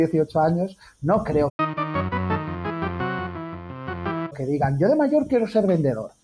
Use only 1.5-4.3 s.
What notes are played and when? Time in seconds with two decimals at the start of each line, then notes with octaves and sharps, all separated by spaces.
1.59 D#3 D#4 D#5
1.77 D#3 D4 D5
1.94 F#2 C#4 C#5
2.12 F#2 B3 B4
2.30 D#3 A3 A4
2.47 F2
2.65 E3 G#3 G#4
2.82 F2 G3 G4
3.00 C3 F#3 F#4
3.18 F2
3.35 E3
3.52 F2
3.69 C3
3.87 F2 F#3 F#4
4.05 E3 G3 G4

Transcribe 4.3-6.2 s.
que digan, yo de mayor quiero ser vendedor,